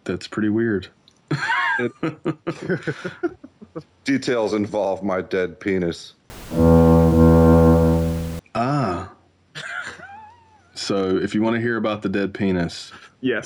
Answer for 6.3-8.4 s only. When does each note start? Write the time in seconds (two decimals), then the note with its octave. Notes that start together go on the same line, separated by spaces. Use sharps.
6.55 E2
7.16 E2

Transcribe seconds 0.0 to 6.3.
That's pretty weird. Details involve my dead penis.